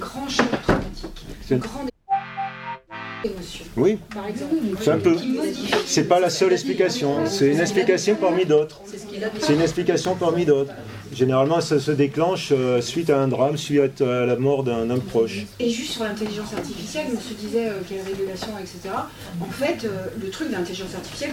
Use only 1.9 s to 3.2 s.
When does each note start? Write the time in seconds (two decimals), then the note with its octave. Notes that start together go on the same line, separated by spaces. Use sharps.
2.10 C3 F3 A3 G5
2.36 G5
2.63 A#5
2.89 A2 F3 A3 C4 G4 A#5